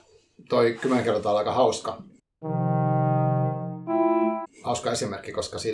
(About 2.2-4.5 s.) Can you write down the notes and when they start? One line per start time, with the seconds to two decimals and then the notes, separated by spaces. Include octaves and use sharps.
2.44 C3 D#3 F3
3.88 A3 E4 F4 G5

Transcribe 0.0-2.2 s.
toi kymmenen kertaa aika hauska,